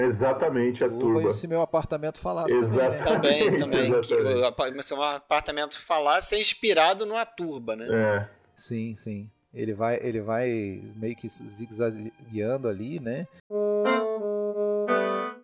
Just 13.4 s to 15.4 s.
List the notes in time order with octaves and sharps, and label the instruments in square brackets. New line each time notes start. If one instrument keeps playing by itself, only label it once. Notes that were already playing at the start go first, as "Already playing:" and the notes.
[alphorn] G#3
[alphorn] A3 [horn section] A#3 C4
[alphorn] G#3
G#3
[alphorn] G3 [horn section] A3 B3